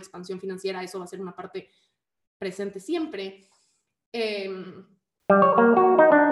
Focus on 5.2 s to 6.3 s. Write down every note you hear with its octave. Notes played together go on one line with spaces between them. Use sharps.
G3
C#5
A#3
F#4
D#4
D4